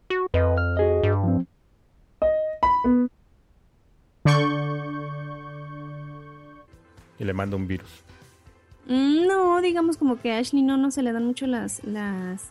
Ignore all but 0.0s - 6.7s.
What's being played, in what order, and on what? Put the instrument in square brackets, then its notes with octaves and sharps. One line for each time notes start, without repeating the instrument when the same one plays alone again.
[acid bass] F#4
[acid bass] F2 [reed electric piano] B4 D#5
[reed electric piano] F6
F#4 G#4 D#5
[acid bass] G2
[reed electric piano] F3 C4
[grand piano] D#5
B5
B3
[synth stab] D3 D5 C#6 G6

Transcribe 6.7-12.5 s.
y le manda un virus. Mm, no, digamos como que a Ashley no, no se le dan mucho las, las,